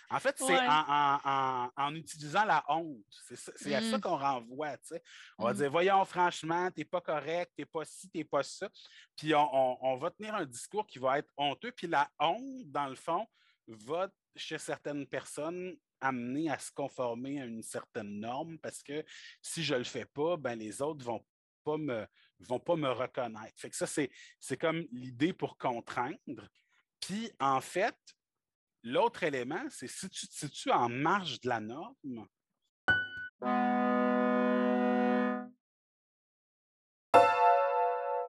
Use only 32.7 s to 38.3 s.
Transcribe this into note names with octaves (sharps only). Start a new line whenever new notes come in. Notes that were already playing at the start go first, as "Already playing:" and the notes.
F#6
B2 G#3 B3
B4 C#5 F5 A5 E6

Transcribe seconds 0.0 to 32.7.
En fait, c'est en, utilisant la honte. C'est à ça mm. qu'on renvoie. On va mm. dire Voyons, franchement, tu n'es pas correct, tu n'es pas ci, tu n'es pas ça. Puis on, va tenir un discours qui va être honteux. Puis la honte, dans le fond, va, chez certaines personnes, amener à se conformer à une certaine norme parce que si je ne le fais pas, ben, les autres vont pas me, vont pas me reconnaître. Fait que ça, c'est comme l'idée pour contraindre. Puis, en fait, l'autre élément, c'est si tu te situes en marge de la norme,